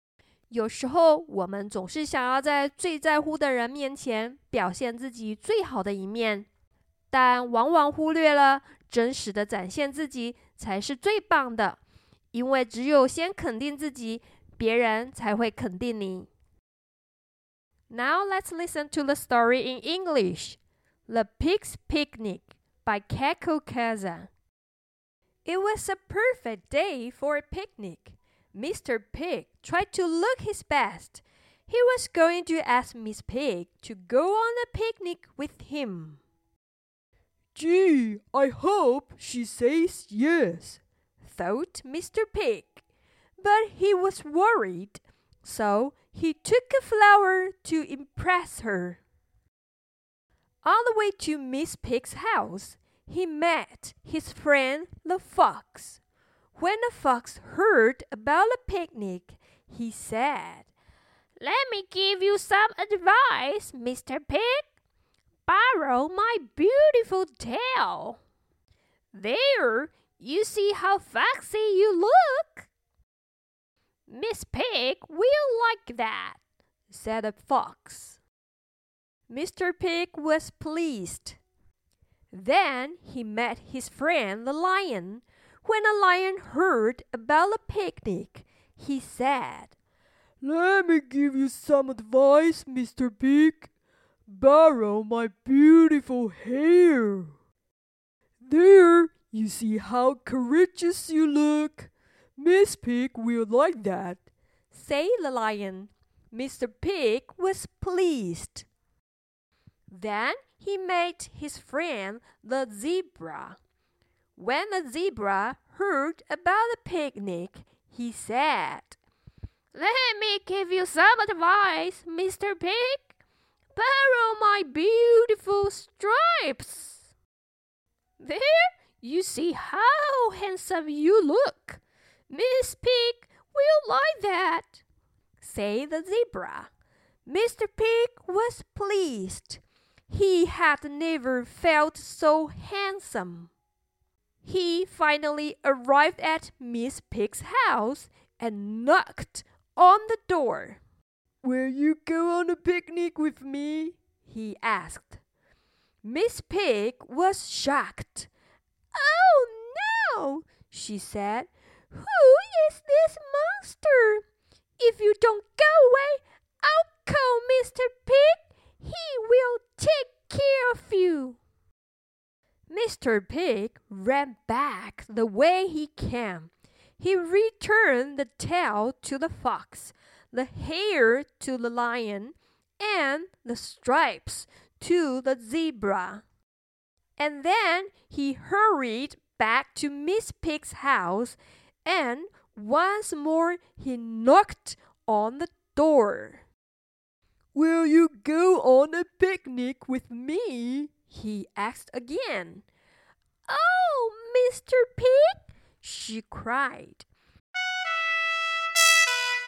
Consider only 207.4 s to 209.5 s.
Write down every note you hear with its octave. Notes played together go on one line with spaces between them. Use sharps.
F#5
E5
E5
B4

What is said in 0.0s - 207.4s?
有时候，我们总是想要在最在乎的人面前表现自己最好的一面，但往往忽略了真实的展现自己才是最棒的。因为只有先肯定自己，别人才会肯定你。Now let's listen to the story in English. The Pig's Picnic by Keko Kaza. It was a perfect day for a picnic. Mr. Pig tried to look his best. He was going to ask Miss Pig to go on a picnic with him. Gee, I hope she says yes, thought Mr. Pig. But he was worried, so he took a flower to impress her. On the way to Miss Pig's house, he met his friend the fox. When the fox heard about the picnic, he said, Let me give you some advice, Mr. Pig. Borrow my beautiful tail. There, you see how foxy you look. Miss Pig will like that, said the fox. Mr. Pig was pleased. Then he met his friend the lion. When the lion heard about the picnic, he said, Let me give you some advice, Mr. Pig. Borrow my beautiful hair. There, you see how courageous you look. Miss Pig will like that, said the lion. Mr. Pig was pleased. Then he made his friend the zebra. When the zebra heard about the picnic, he said, Let me give you some advice, Mr. Pig. Borrow my beautiful stripes. There, you see how handsome you look. Miss Pig will like that, said the zebra. Mr. Pig was pleased. He had never felt so handsome. He finally arrived at Miss Pig's house and knocked on the door. Will you go on a picnic with me? he asked. Miss Pig was shocked. Oh no, she said. Who is this monster? If you don't go away, I'll call Mr. Pig. He will take care of you. Mr. Pig ran back the way he came. He returned the tail to the fox, the hair to the lion, and the stripes to the zebra. And then he hurried back to Miss Pig's house, and once more he knocked on the door. Will you go on a picnic with me? he asked again. Oh, Mr. Pig, she cried.